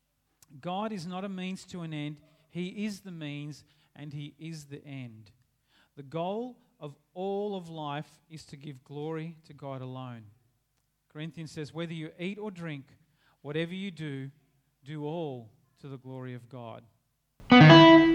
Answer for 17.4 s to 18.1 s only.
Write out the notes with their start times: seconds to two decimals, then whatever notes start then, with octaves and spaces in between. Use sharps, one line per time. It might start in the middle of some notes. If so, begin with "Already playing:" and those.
17.52 B3
17.61 D#3
17.70 E4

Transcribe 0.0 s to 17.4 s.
God is not a means to an end, He is the means and He is the end. The goal of all of life is to give glory to God alone. Corinthians says, whether you eat or drink, whatever you do, do all to the glory of God.